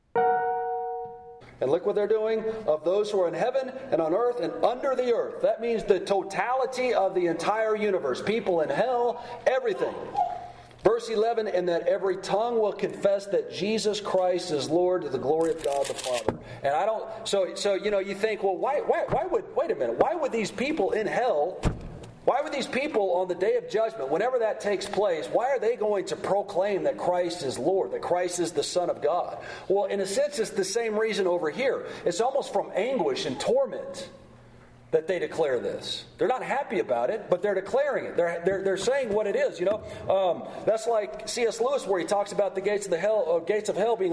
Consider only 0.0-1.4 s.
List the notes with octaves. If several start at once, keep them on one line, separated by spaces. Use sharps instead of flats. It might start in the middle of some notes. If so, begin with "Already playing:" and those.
A#4 F#5